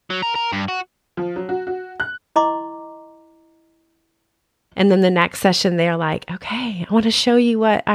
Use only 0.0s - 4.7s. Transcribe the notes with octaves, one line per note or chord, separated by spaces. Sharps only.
F#3
A#4
A#4
G2
F#4
F3
F#3
F#4
F#4
F#6
E4 D#5 A#5 C6 D6